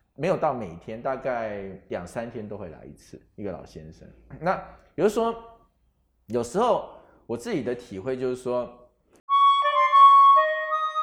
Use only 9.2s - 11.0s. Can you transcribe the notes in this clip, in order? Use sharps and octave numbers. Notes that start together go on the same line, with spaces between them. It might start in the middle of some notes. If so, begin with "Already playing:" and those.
C#6
D5
C6
C#6
D#5
D#6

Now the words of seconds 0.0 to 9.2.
没有到每天，大概两三天都会来一次，一个老先生。那比如说，有时候我自己的体会就是说，